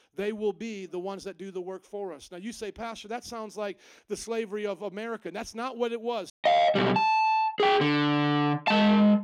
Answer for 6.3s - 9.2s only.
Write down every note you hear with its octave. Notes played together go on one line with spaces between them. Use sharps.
D#5 F5
B1 G3
A5
G#4 G5
D3
G#3 A5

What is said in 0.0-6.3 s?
They will be the ones that do the work for us. Now, you say, Pastor, that sounds like the slavery of America. And that's not what it was.